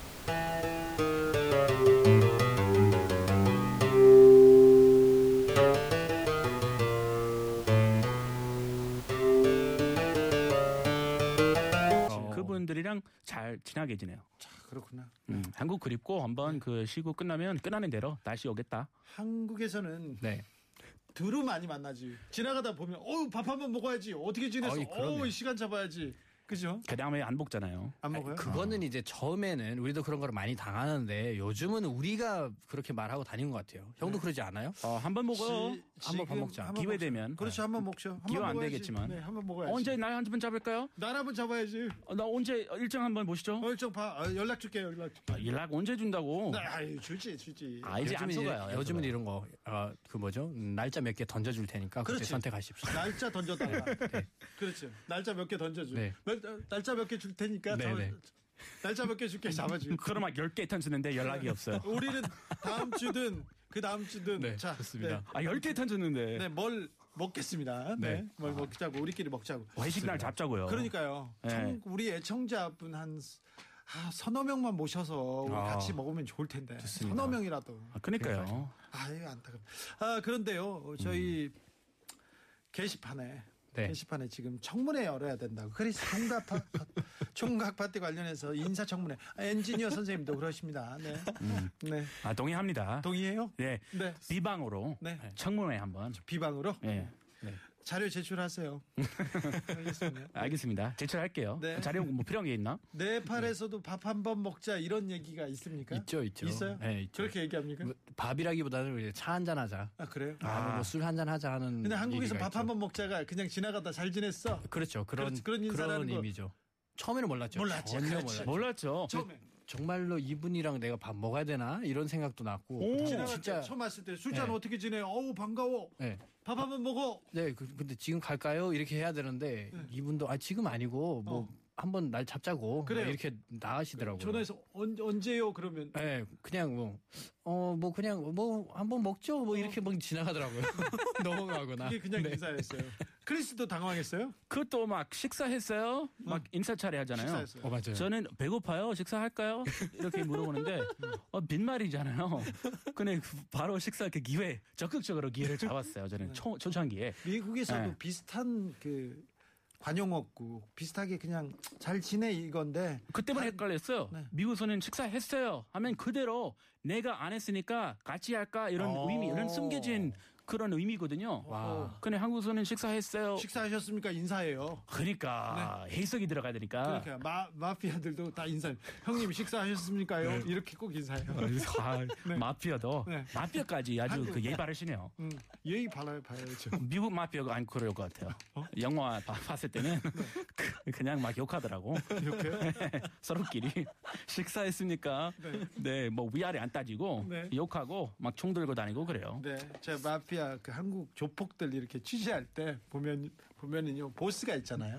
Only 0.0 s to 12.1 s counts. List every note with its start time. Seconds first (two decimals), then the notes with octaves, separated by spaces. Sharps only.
0.28 E3
0.63 E3
0.98 D#3
1.34 D3
1.51 C#3
1.68 C3
1.86 C3
2.05 A2
2.21 A#2
2.39 B2
2.57 G2
2.74 G#2
2.92 F#2
3.10 F#2
3.28 G2
3.46 B2
3.81 C3
5.48 D3
5.56 C#3
5.74 D3
5.91 E3
6.09 E3
6.27 D#3
6.44 B2
6.62 B2
6.79 A#2
7.67 A2
8.03 B2
9.09 C3
9.44 D3
9.79 D3
9.96 E3
10.15 D#3
10.31 D3
10.50 C#3
10.85 D3
11.20 D3
11.38 D#3
11.55 E3
11.72 F3
11.91 G#3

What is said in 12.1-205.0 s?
어, 그분들이랑 잘 친하게 지내요. 자, 그렇구나. 음, 한국 그립고 한번 그 시구 끝나면 끝나는 대로 다시 오겠다. 한국에서는 네. 두루 많이 만나지. 지나가다 보면, 어우, 밥 한번 먹어야지. 어떻게 지냈어? 어우, 시간 잡아야지. 그죠? 그 다음에 안 먹잖아요. 안 먹어요? 그거는 이제 처음에는 우리도 그런 걸 많이 당하는데 요즘은 우리가 그렇게 말하고 다니는 것 같아요. 형도 그러지 않아요? 어, 한 번 먹어요. 지- 한번 밥 먹자. 한번 기회 먹자. 되면. 그렇죠. 한번 먹죠. 한번 기회 안 먹어야지. 되겠지만. 네, 한번 먹어야지. 언제 날 한 번 잡을까요? 날 한 번 잡아야지. 어, 나 언제 일정 한 번 보시죠. 어, 일정 봐. 아, 연락 줄게, 연락 줄게. 아, 연락 언제 준다고? 네, 아유, 주지, 주지. 아, 이제 안 속아요. 요즘은 이런 거, 어, 그 뭐죠? 음, 날짜 몇 개 던져줄 테니까 그때 그렇지. 선택하십시오. 날짜 던져달라. 그렇죠. 날짜 몇 개 던져줘. 네. 몇- 날짜 몇 개 줄 테니까. 네, 잡아- 네. 날짜 몇 개 줄게 잡아줘. 그럼 막 10개 던지는데 연락이 없어요. 우리는 다음 주든 그 다음 주든 네, 자, 좋습니다. 아, 10개 던졌는데. 네, 네, 뭘 먹겠습니다. 네. 네. 뭘 먹자고 우리끼리 먹자고. 회식 날 잡자고요. 그러니까요. 네. 청- 우리 애청자분 한 아, 서너 명만 모셔서 우리 아, 같이 먹으면 좋을 텐데. 좋습니다. 서너 명이라도. 아, 그러니까요. 아유, 안타깝. 아, 그런데요. 저희 게시판에 네. 게시판에 지금 청문회 열어야 된다고. 그래서 총각 파, 총각 파티 관련해서 인사 청문회. 아, 엔지니어 선생님도 그러십니다. 네. 네. 아, 동의합니다. 동의해요? 네. 네. 비방으로 네. 청문회 한번. 비방으로 네. 자료 제출하세요. 알겠습니다. 알겠습니다. 제출할게요. 네. 자료 뭐 필요한 게 있나? 네팔에서도 밥 한 번 먹자 이런 얘기가 있습니까? 있죠, 있죠. 있어요? 네, 있죠. 그렇게 얘기합니까? 뭐, 밥이라기보다는 차 한 잔 하자. 아 그래요? 아, 뭐술 한 잔 하자 하는. 근데 한국에서 밥 한. 번 먹자가 그냥 지나가다 잘 지냈어. 그렇죠. 그런 그렇지, 그런 거. 의미죠. 처음에는 몰랐죠. 몰랐지, 전혀 그렇지. 몰랐죠. 몰랐죠. 처음에 정말로 이분이랑 내가 밥 먹어야 되나 이런 생각도 났고. 오. 지나갈 진짜. 때 처음 왔을 때 술잔 네. 어떻게 지내? 어우 반가워. 네. 밥 한번 먹어. 네, 그, 근데 지금 갈까요? 이렇게 해야 되는데 이분도 아 지금 아니고 뭐 어. 한번 날 잡자고 그래요. 뭐 이렇게 나가시더라고요. 전화해서 언, 언제요? 그러면 네, 그냥 뭐, 어, 뭐, 그냥, 뭐, 한번 먹죠? 뭐, 이렇게 막 지나가더라고요. 넘어가거나. 이게 그냥 네. 인사였어요. 크리스도 당황했어요? 그것도 막 식사했어요? 막 인사 차례 하잖아요. 식사했어요. 어, 맞아요. 저는 배고파요. 식사할까요? 이렇게 물어보는데 어, 빈말이잖아요. 근데 그 바로 식사 그 기회 적극적으로 기회를 잡았어요. 저는 초, 초창기에. 미국에서도 네. 비슷한 그 관용어구 비슷하게 그냥 잘 지내 이건데 그때만 헷갈렸어요. 네. 미국에서는 식사했어요. 하면 그대로 내가 안 했으니까 같이 할까 이런 어. 의미, 이런 숨겨진 그런 의미거든요. 와. 근데 한국에서는 식사했어요. 식사하셨습니까? 인사해요. 그러니까 해석이 들어가야 되니까. 그러니까 마, 마피아들도 다 인사. 형님 식사하셨습니까요? 이렇게 꼭 인사해요. 아, 마피아도 네. 마피아까지 아주 그 예의 바르시네요. 음, 예의 바라 봐야죠. 미국 마피아가 안 그럴 것 같아요. 영화 봐- 봤을 때는 그- 그냥 막 욕하더라고. 이렇게 서로끼리 식사했습니까? 네. 뭐 위아래 안 따지고 네. 욕하고 막 총 들고 다니고 그래요. 네, 제가 마피아 그 한국 조폭들 이렇게 취재할 때 보면 보면은요 보스가 있잖아요.